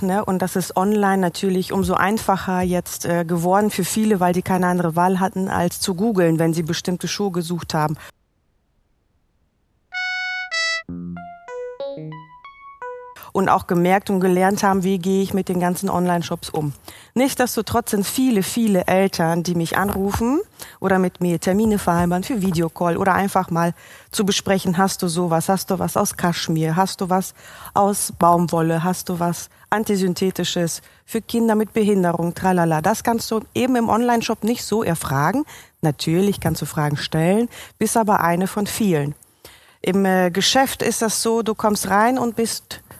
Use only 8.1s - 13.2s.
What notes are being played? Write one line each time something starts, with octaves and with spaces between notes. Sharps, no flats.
F#5
E5
F2
F5
B4
C#4
D#3
B5
C#6
B4